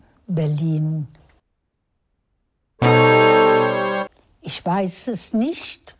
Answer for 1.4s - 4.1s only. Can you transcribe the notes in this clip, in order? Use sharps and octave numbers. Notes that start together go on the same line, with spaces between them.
B2 G3 D#4 A4 C5 C#5